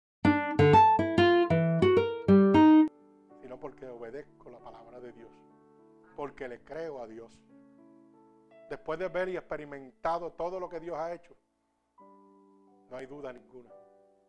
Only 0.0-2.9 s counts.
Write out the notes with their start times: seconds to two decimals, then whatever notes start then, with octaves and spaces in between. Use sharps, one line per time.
0.25 D4
0.59 D3
0.73 A5
0.99 E4
1.18 F4
1.50 E3
1.82 F#4
1.97 A#4
2.28 G3
2.54 D#4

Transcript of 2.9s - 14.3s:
sino porque obedezco la palabra de Dios. Porque le creo a Dios. Después de ver y experimentado todo lo que Dios ha hecho, no hay duda ninguna